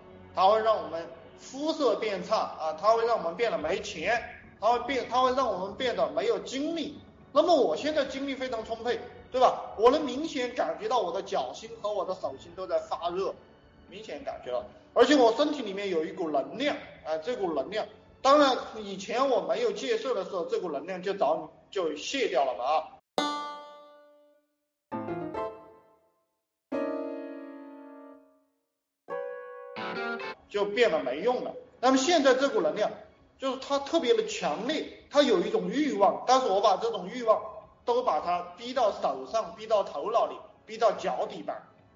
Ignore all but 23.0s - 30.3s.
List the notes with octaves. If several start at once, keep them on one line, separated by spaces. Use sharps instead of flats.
D4
A2 C4 A5
E3 F4
D#4
A4 C5 E5 C6
C#4 D4 E4 A#4 C#5 D#5
B4 C#5 G5
A2 F#3
A#3 G4
A4 C5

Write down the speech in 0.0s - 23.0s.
它会让我们。肤色变差啊，它会让我们变得没钱，它会变，它会让我们变得没有精力。那么我现在精力非常充沛，对吧？我能明显感觉到我的脚心和我的手心都在发热，明显感觉到，而且我身体里面有一股能量啊，这股能量，当然以前我没有戒色的时候，这股能量就早就卸掉了嘛啊，